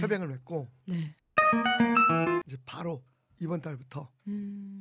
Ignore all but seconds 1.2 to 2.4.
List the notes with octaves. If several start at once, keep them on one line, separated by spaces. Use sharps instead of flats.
D#5
A#3
F#5
A#3
E6
E3
F4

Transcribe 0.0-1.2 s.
협약을 맺고 네.